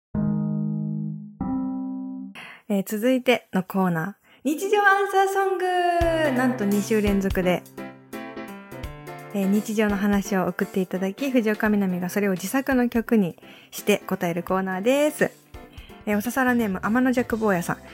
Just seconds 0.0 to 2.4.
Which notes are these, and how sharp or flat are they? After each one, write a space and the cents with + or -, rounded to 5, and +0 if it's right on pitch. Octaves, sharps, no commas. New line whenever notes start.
D#3 +0 G#3 +5
G3 +0 C4 +0